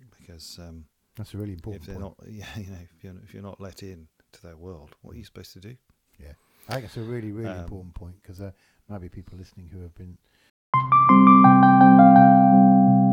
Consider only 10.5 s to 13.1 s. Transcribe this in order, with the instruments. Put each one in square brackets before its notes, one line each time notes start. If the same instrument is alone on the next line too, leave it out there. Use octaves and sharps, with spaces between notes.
[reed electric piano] C3 C6
D6
G3 C4 C6
D6
C3 G5
G5
G3 C4 G5
F5
C3 G5
G3 C4
C3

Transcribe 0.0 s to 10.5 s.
because um, that's a really important if they're point. not, yeah, you know, if you're if you're not let in to their world, what are you supposed to do? Yeah, I think it's a really, really Um, important point because there might be people listening who have been